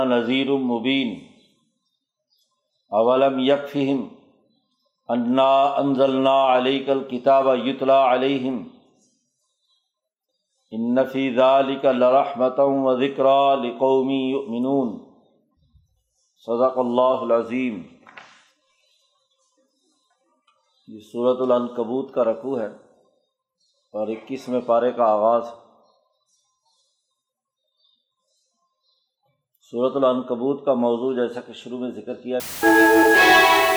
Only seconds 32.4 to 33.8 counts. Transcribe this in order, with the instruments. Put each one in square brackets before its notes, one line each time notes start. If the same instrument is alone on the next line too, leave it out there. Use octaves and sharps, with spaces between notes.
[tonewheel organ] E4 A4 [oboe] G#5
[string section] E4 F#4 [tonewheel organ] G4